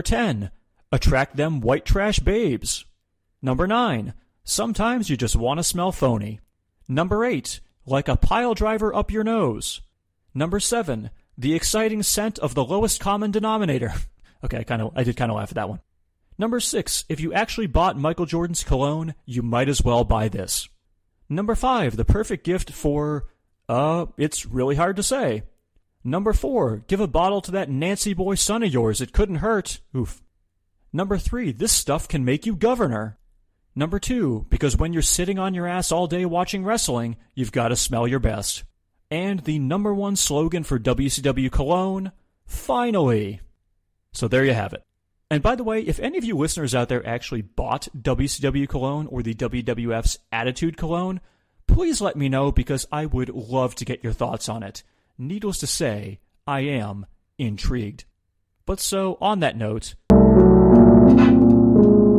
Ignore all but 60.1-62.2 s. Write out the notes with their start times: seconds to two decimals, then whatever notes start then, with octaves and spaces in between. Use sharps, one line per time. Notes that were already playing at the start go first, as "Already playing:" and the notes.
Already playing: C2 A3
60.36 F#3
60.71 A#2
61.06 C4
61.41 A#2
61.76 G#3